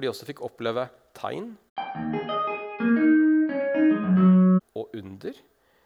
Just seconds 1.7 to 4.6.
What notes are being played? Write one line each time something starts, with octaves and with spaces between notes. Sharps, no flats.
G5
D#2
G#4
D#5
G#4
A#3
D#4
C#4
D#4
G#3
F#2
F#3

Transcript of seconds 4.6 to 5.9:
og under.